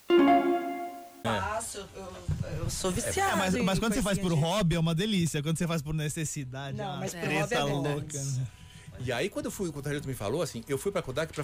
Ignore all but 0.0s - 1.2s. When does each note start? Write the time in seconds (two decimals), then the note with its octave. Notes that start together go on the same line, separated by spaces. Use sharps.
0.10 F4
0.19 C#4
0.28 F5